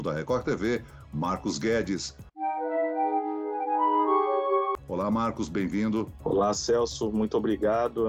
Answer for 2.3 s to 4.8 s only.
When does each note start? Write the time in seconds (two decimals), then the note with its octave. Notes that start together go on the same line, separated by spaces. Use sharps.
2.37 D#4 G5
2.58 B4
2.65 E5
2.79 D#4
2.93 G5
3.00 G#4
3.21 D#4
3.43 B4
3.50 G#5
3.58 G5
3.64 D#4 G#5
3.78 B5
3.85 G#4
3.97 D#6
4.06 G4 C#6
4.27 C#5
4.47 G4